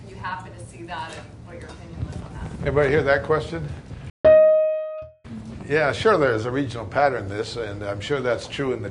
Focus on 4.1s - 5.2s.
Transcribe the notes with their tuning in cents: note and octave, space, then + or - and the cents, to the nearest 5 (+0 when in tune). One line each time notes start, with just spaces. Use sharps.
D#5 +5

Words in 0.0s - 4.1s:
you happen to see that and what your opinion was on that. Anybody hear that question?